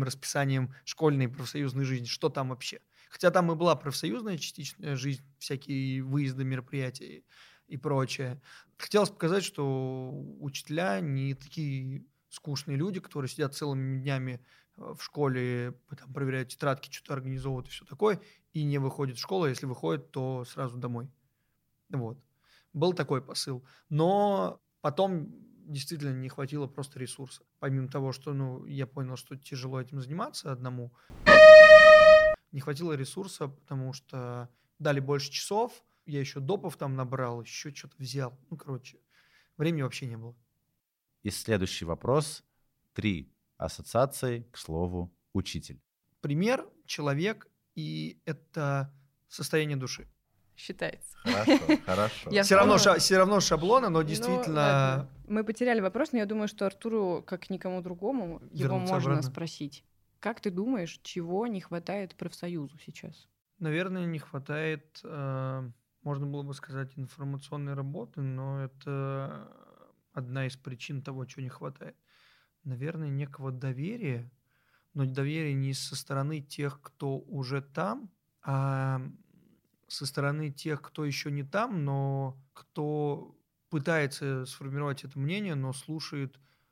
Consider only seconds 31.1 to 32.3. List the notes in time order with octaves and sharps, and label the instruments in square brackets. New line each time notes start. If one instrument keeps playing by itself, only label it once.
[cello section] D#5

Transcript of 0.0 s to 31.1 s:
расписанием школьной и профсоюзной жизни, что там вообще. Хотя там и была профсоюзная частичная жизнь, всякие выезды, мероприятия и прочее. Хотелось показать, что учителя не такие скучные люди, которые сидят целыми днями э, в школе, там, проверяют тетрадки, что-то организовывают и все такое, и не выходят в школу, а если выходят, то сразу домой. Вот. Был такой посыл. Но потом действительно не хватило просто ресурса. Помимо того, что ну, я понял, что тяжело этим заниматься одному,